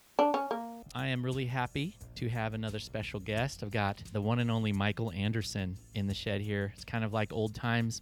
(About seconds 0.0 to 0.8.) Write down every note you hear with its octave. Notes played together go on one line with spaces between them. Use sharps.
D4
C#4
A#3